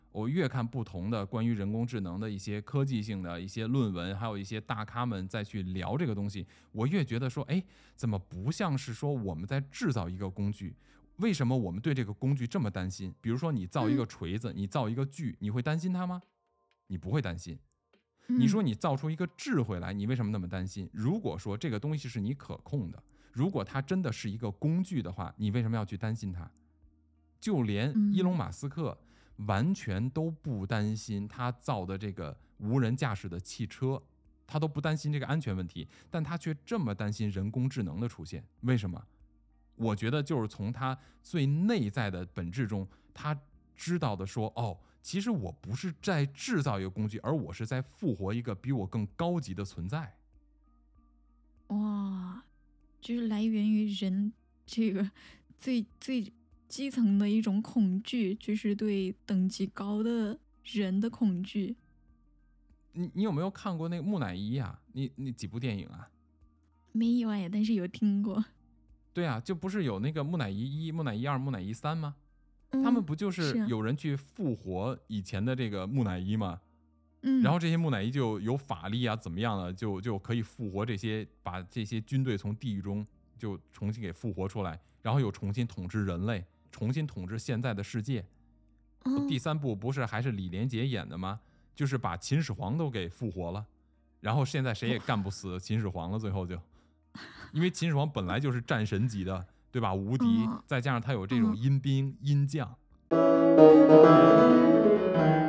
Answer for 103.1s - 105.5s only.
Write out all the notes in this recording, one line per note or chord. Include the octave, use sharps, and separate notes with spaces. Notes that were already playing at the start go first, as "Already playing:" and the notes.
E3 C#4
C#4
D#3 D#4
C#4
C#4
D#3 E3
D#3 E3
C#3
A3
B3
D#4
C#4
A3
G#3
F#3
E3
D#3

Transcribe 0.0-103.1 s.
我越看不同的关于人工智能的一些科技性的一些论文，还有一些大咖们再去聊这个东西，我越觉得说，哎，怎么不像是说我们在制造一个工具？为什么我们对这个工具这么担心？比如说你造一个锤子，你造一个锯，你会担心它吗？你不会担心。你说你造出一个智慧来，你为什么那么担心？如果说这个东西是你可控的，如果它真的是一个工具的话，你为什么要去担心它？就连伊隆马斯克完全都不担心他造的这个无人驾驶的汽车，他都不担心这个安全问题，但他却这么担心人工智能的出现，为什么？我觉得就是从他最内在的本质中，他知道的说，哦。其实我不是在制造一个工具，而我是在复活一个比我更高级的存在。哇，就是来源于人这个最最基层的一种恐惧，就是对等级高的人的恐惧。你你有没有看过那个木乃伊呀？你你几部电影啊？没有哎，但是有听过。对啊，就不是有那个木乃伊一、木乃伊二、木乃伊三吗？他们不就是有人去复活以前的这个木乃伊吗？嗯，然后这些木乃伊就有法力啊，怎么样了，就就可以复活这些，把这些军队从地狱中就重新给复活出来，然后又重新统治人类，重新统治现在的世界。第三部不是还是李连杰演的吗？就是把秦始皇都给复活了，然后现在谁也干不死秦始皇了，最后就，因为秦始皇本来就是战神级的。对吧？无敌，再加上他有这种阴兵阴将，